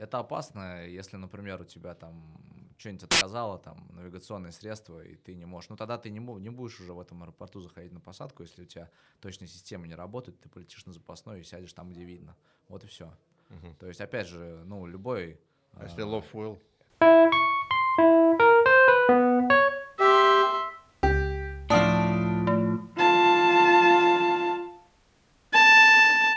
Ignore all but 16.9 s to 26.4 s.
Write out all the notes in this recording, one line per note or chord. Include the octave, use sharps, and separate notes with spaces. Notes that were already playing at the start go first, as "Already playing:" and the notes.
E4
C#6
C6
E4
A#4
C5
B4
B3
C#5
G4 E5 C6
C#2 G4
A2 F3 D4 F4 A5 D#6 D7
A3
F4 A5
A5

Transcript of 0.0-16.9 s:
Это опасно, если, например, у тебя там что-нибудь отказало, там, навигационные средства, и ты не можешь. Ну, тогда ты не, не будешь уже в этом аэропорту заходить на посадку, если у тебя точная система не работает, ты полетишь на запасной и сядешь там, где видно. Вот и все. Мгм. То есть, опять же, ну, любой... А если low fuel?